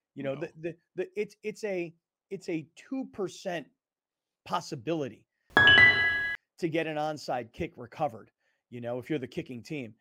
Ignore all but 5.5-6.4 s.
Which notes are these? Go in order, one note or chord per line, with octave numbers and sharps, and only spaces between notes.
G#6
F#7
B6